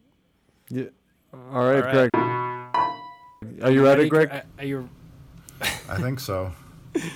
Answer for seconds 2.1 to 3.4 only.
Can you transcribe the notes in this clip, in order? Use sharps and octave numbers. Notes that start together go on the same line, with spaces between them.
B2
B5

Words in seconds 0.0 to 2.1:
Yeah. All right, All right.